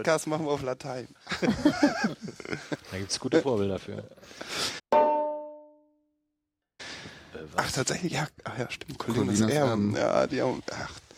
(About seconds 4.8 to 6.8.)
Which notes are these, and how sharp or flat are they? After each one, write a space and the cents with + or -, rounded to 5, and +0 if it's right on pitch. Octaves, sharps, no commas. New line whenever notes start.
D4 +35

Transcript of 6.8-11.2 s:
Ach, tatsächlich, ja, ach ja, stimmt. Colinas Erben. Erben. Ja, die haben, ach,